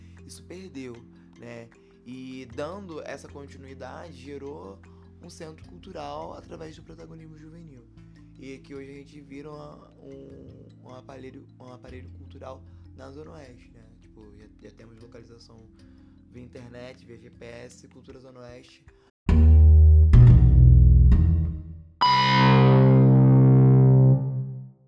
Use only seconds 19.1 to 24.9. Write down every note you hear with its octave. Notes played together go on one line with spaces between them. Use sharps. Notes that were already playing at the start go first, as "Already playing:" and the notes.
D#2
B2
B1 E2
E2 D#3
C2 B5